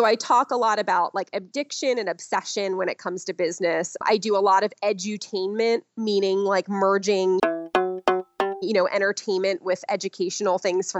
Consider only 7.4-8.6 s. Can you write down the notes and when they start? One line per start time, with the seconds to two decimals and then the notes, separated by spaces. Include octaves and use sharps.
7.43 E3
7.75 F#3
8.08 F#3
8.40 G3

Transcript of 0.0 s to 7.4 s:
I talk a lot about like addiction and obsession when it comes to business. I do a lot of edutainment, meaning like merging,